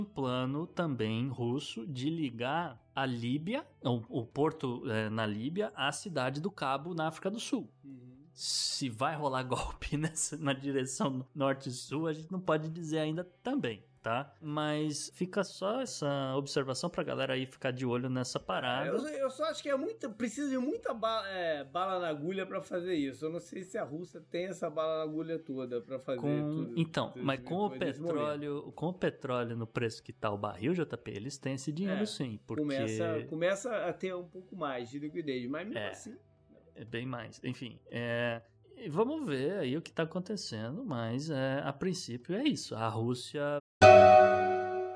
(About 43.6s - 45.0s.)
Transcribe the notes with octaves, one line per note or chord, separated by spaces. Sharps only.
F#4 D#5 E5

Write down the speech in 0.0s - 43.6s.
um plano também russo de ligar a Líbia, o, o porto é, na Líbia, à cidade do Cabo, na África do Sul. Uhum. Se vai rolar golpe nessa, na direção norte-sul, a gente não pode dizer ainda também tá? Mas fica só essa observação pra galera aí ficar de olho nessa parada. Eu, eu só acho que é muito, precisa de muita bala, é, bala na agulha para fazer isso. Eu não sei se a Rússia tem essa bala na agulha toda para fazer com... tudo. Então, tudo mas com o petróleo, com o petróleo no preço que tá o barril, JP, eles têm esse dinheiro é, sim, porque começa, começa a ter um pouco mais de liquidez, mas mesmo é, assim é bem mais. Enfim, é, Vamos ver aí o que está acontecendo, mas é, a princípio é isso. A Rússia